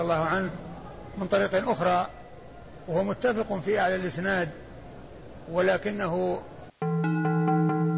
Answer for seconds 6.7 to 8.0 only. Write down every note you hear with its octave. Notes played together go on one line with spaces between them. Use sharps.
E3
D#4
E3
E3
E3